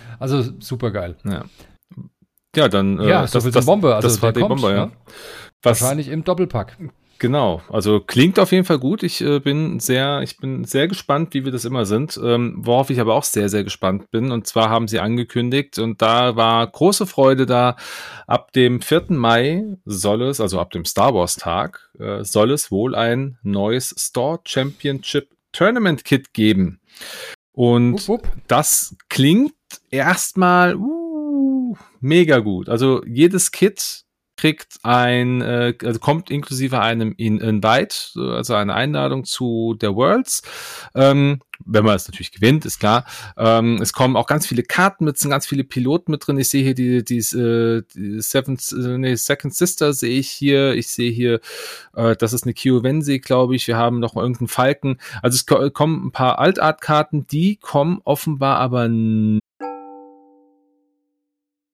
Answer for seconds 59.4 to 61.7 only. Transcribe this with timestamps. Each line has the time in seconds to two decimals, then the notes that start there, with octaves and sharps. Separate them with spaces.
59.60 D4 B4 G5 A5